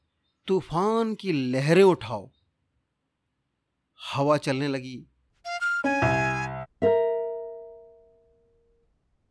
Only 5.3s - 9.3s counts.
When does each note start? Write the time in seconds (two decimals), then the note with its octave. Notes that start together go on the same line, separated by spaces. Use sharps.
5.45 F5
5.61 F6
5.84 C#4 G#5
6.02 C2
6.82 A#4 E5